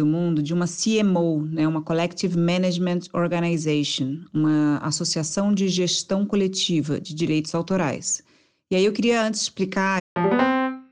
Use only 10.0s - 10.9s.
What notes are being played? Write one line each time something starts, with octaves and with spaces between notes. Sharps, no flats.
F3
G3
B3
C4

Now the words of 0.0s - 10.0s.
do mundo de uma CMO, né, uma Collective Management Organization, uma associação de gestão coletiva de direitos autorais. E aí eu queria antes explicar